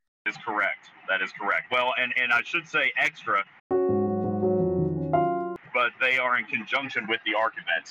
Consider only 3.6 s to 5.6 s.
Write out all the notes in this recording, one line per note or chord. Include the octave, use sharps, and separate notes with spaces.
C#4 F#4 F#5
G#2
F#3
G#2
F#3
F2
D#3
C#4
F#3 F4 F5